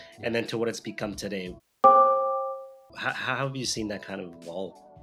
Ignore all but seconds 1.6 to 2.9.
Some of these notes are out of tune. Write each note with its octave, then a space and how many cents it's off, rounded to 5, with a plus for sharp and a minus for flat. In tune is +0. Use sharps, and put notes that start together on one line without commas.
C5 +40 G5 +10 D6 +5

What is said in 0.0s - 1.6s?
and then to what it's become today?